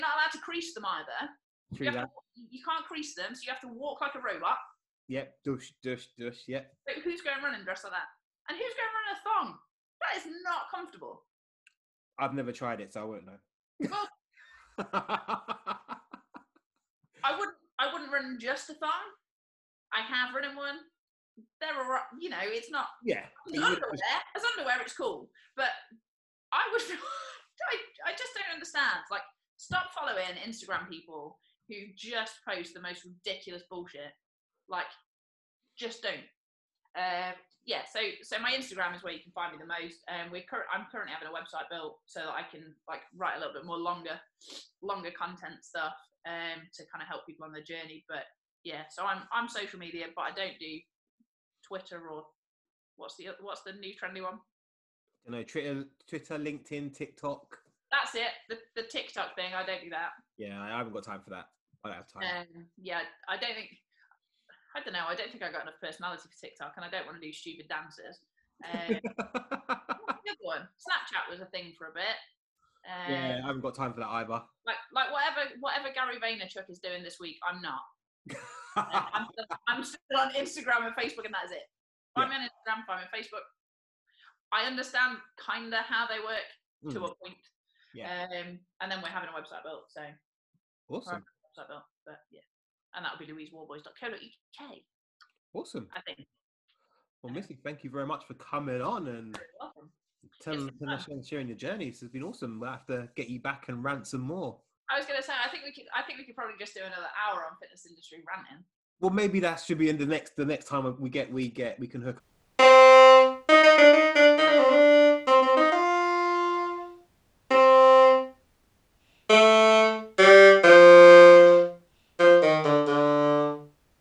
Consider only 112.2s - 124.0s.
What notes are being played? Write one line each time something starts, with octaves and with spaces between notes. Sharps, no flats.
C4
D#4
D#4
D4
D#4
D4
D#4
D4
C4
D4
C4
C4
D#4
F4
C4
A3
G3
F3
F3
D#3
D3
D3